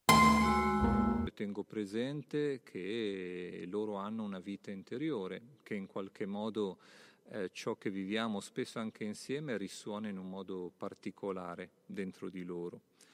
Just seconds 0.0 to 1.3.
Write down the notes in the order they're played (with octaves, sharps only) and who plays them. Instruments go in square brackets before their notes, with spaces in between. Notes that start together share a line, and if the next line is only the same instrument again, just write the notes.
[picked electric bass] D2 D#3 A3 [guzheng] C6
[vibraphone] G#3 F#4 E6
[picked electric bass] B1 E2 A#3